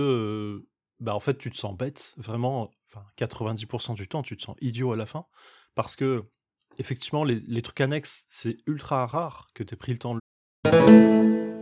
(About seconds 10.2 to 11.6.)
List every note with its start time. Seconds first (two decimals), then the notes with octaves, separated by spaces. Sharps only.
10.65 D#3
10.72 E3
10.80 C#3
10.87 A3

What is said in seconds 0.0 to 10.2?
euh, bah, en fait, tu te sens bête, vraiment. Enfin, 90% du temps, tu te sens idiot à la fin. Parce que effectivement, les, les trucs annexes, c'est ultra rare que tu aies pris le temps de